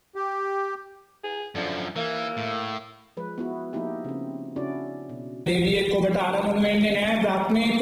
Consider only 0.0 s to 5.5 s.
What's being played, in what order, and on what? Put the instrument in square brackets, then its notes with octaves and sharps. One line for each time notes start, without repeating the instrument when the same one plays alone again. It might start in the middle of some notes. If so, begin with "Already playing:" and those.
[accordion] G4
[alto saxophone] G#4
[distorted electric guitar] F#2 F3 [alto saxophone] D3
[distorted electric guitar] E3 [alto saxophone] A#3
[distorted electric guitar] A2
[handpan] F3 G#3 B4
B3 E4 F#4
F3 A#3 B3 D#4 E4 G4
C#3 C4
C#3 C#4 D4 E4 F#4 D5
B2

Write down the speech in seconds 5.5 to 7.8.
දෙවියෙක් ඔබට අරමුණු වෙන්නේ නෑ බ්‍රහ්මයෙක්